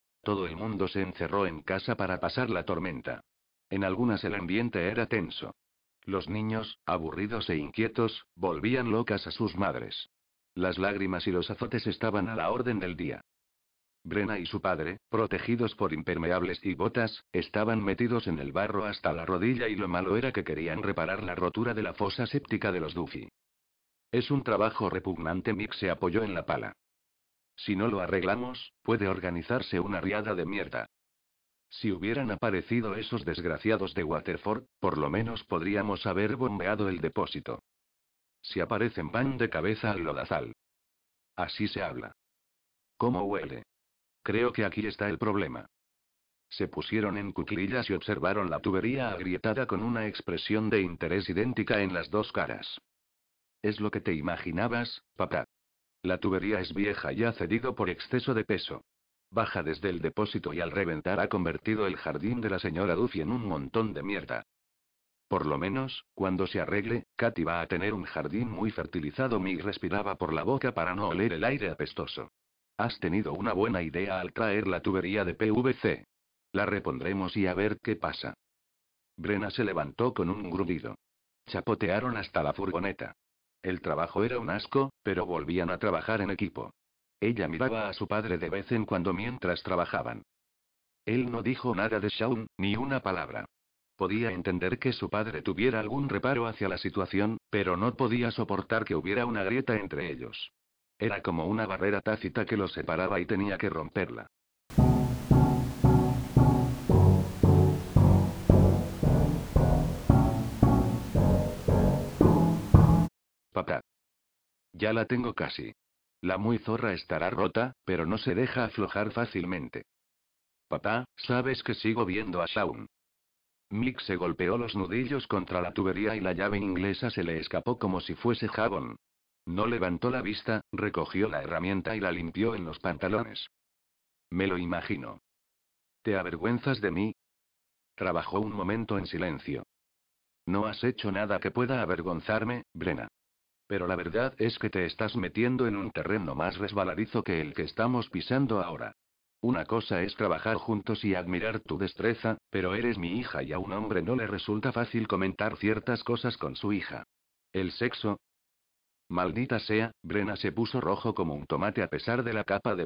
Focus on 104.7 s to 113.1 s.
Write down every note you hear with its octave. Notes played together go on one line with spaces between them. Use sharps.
C#2 B2 G#3 C#4
C#2 B2 G#3 C#4
C#2 B2 F#3 C#4
C#2 B2 F#3 C#4
F#2 D3 F#3
F#2 D3 F#3
F#1 F#2 E3
F#1 F#2 E3
E1 D2 D3
E1 D2 D3
B1 A2 F#3 C#4
B1 A2 F#3 C#4
F#1 E2 C#3
F#1 E2 C#3
G#2 E3 G#3 D4
G#2 E3 G#3 D4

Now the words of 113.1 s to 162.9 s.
Papá. Ya la tengo casi. La muy zorra estará rota, pero no se deja aflojar fácilmente. Papá, sabes que sigo viendo a Shaun. Mick se golpeó los nudillos contra la tubería y la llave inglesa se le escapó como si fuese jabón. No levantó la vista, recogió la herramienta y la limpió en los pantalones. Me lo imagino. ¿Te avergüenzas de mí? Trabajó un momento en silencio. No has hecho nada que pueda avergonzarme, Brena. Pero la verdad es que te estás metiendo en un terreno más resbaladizo que el que estamos pisando ahora. Una cosa es trabajar juntos y admirar tu destreza, pero eres mi hija y a un hombre no le resulta fácil comentar ciertas cosas con su hija. El sexo. Maldita sea, Brena se puso rojo como un tomate a pesar de la capa de